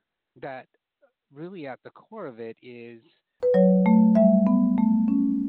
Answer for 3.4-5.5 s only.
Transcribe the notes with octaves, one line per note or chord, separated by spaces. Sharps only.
B4
F#3 C#5
A3
G3 E5
B3
A3
C#4